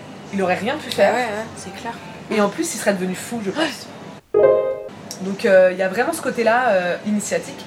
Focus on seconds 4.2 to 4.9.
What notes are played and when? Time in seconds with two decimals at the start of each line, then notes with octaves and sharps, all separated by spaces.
4.34 G#4
4.39 D#5
4.43 C5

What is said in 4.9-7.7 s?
Donc, euh, il y a vraiment ce côté-là euh, initiatique.